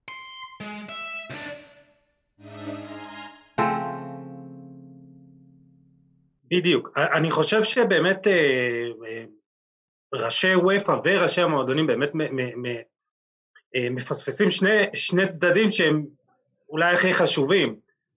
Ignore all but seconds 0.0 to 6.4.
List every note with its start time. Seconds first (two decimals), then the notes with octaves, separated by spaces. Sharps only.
0.08 C6
0.60 G#3
0.89 E5
1.30 C#2 D4
2.37 G#2 D4 D#4 E5 D#6
2.74 G#5 A#5 C6 F6
3.58 C#3 F3 A3 C4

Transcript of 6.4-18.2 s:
בדיוק. אני חושב שבאמת אה, אה, ראשי וופא וראשי המועדונים באמת אה, מפספסים שני, שני צדדים שהם אולי הכי חשובים